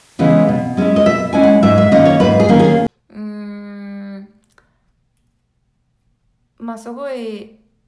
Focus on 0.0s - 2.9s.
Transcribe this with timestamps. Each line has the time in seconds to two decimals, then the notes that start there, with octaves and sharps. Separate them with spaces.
0.19 C#3 E3 G#3 B3
0.49 B2
0.77 G#3 C#4 E4
0.96 D#5
1.05 B2 E5
1.33 G#3 C#4 E4 G#5
1.43 F#5
1.63 G#2 E5
1.78 E5
1.91 D#3 A#3 C#4 D#5
2.05 C#5
2.20 G#2 B4
2.40 G#4
2.49 D#3 A#3 C#4
2.59 G#4